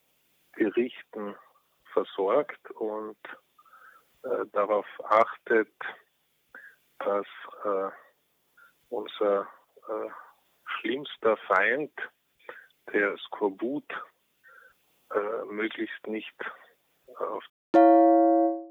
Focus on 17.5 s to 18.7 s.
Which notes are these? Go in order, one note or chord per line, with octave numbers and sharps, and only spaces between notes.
E4 C#5 F5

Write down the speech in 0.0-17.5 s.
Gerichten versorgt und äh, darauf achtet, dass äh, unser äh, schlimmster Feind, der Skorbut, äh, möglichst nicht auf